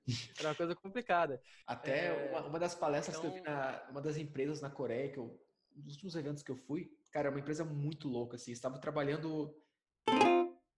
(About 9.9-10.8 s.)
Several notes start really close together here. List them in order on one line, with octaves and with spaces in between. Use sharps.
A4 C4 D#4 G#4 F4